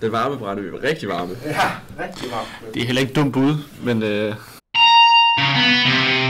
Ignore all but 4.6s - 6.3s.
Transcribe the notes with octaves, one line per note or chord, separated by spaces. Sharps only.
A#5
C#3
B3
C3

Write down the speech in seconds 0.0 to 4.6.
Den varme brændevin. Rigtig varme. Ja, rigtig varmt. Det er heller ikke dumt bud, men øh,